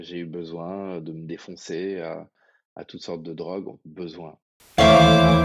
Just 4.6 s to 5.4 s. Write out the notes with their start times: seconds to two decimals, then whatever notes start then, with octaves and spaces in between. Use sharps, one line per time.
4.78 D#2 E3 A3 C5 C#5 E5 F5 D6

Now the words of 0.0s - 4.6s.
J'ai eu besoin de me défoncer à, à toutes sortes de drogues. Besoin